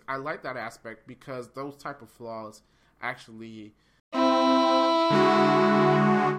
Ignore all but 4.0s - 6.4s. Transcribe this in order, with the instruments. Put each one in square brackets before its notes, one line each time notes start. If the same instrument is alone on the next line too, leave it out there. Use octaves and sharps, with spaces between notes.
[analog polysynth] C4 [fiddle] E4
[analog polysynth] D3 G#3 F#4